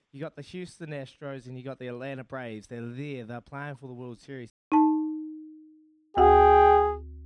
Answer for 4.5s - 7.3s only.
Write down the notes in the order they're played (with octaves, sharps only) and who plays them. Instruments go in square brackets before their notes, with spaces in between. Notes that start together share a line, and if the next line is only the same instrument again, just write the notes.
[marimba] D#4 A5
[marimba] D2 F#4 F#5 [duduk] G#4 [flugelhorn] G5